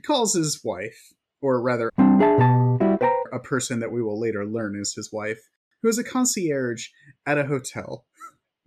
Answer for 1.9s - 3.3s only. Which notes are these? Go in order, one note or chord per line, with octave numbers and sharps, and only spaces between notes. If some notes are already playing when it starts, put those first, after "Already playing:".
G3 C4 D4
D4 G#4 E5 A5
B2 G4 A5
G3 E4 F#4
B4 C5 G5 A5 A#5